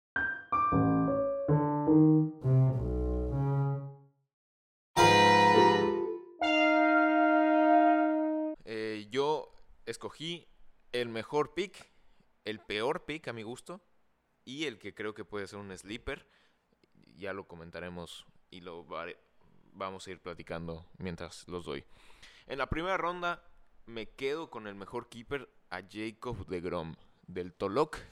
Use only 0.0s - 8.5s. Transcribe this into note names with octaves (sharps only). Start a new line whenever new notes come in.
G6
D6
A1
C#5
D3
D#3
C3
B1
C#3
G#2 F3 B4 F5 A#5
F4 G4 A4
D#4 F5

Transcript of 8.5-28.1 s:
Eh, yo escogí el mejor pick, el peor pick a mi gusto y el que creo que puede ser un sleeper. Ya lo comentaremos y lo vamos a ir platicando mientras los doy. En la primera ronda me quedo con el mejor keeper a Jacob de Grom del Tolok.